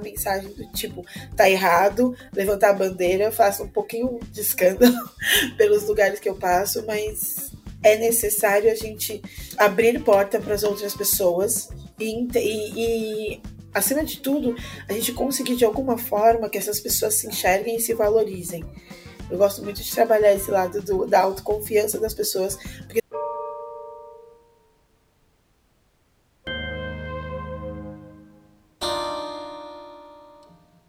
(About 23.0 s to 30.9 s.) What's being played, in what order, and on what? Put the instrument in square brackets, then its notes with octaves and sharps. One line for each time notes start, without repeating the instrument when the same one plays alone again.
[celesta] A4 A#4 D5 A#5 D6
[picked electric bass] D#2 [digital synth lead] G#2 [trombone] C5 [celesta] G6 C7 G7
[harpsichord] D4 D#4 F4 G5